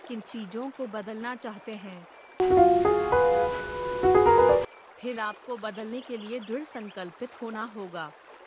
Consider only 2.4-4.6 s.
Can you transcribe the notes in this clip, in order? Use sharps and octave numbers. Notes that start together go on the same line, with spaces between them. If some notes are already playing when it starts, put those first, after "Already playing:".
Already playing: F#4
F#4
F4
G#4
B4
F#4
G#4
A#4
B4
D5